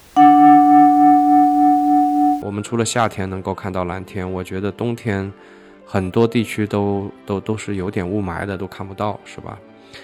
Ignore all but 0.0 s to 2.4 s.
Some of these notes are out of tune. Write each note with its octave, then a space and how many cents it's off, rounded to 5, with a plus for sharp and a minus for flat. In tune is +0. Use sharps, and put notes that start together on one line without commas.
D4 +0 F#5 +0